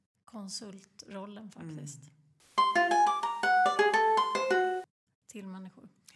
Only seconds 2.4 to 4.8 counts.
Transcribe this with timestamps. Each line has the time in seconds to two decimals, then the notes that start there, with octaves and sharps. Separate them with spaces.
2.58 C6
2.75 F4
2.91 G#5
3.07 D6
3.23 A#5
3.43 F#5
3.66 D5
3.79 G#4
3.93 A4
4.17 C6
4.35 C5
4.50 F#4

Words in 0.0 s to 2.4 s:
konsultrollen faktiskt